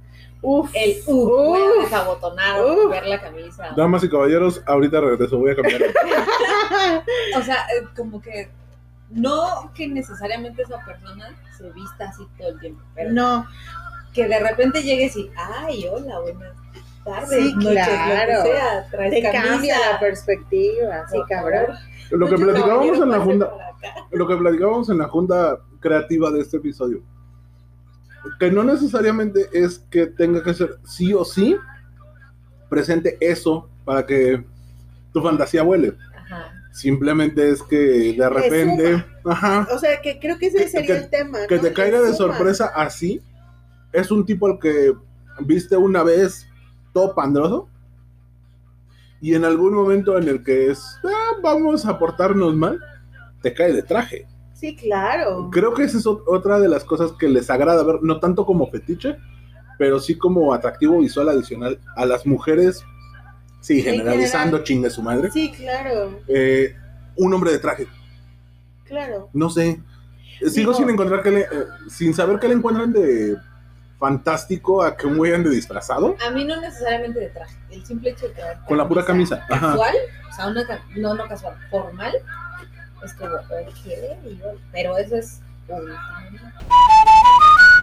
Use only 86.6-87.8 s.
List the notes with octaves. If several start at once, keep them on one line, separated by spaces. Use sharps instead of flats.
B5
A5
A5
B5
D#6
F#6